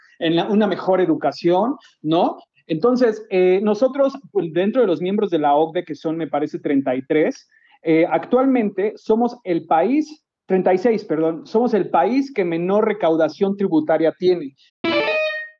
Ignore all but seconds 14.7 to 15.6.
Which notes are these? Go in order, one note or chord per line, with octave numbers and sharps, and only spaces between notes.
E4
D5
A4
D#5